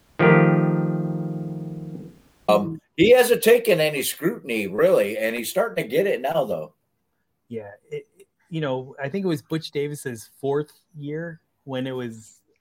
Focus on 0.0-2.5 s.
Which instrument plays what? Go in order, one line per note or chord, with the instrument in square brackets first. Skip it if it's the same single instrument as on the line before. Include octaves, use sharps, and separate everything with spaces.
[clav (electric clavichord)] D#3 F3 A3 G4 A#4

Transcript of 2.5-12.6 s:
Um, he hasn't taken any scrutiny really, and he's starting to get it now though. Yeah, it, you know, I think it was Butch Davis's fourth year when it was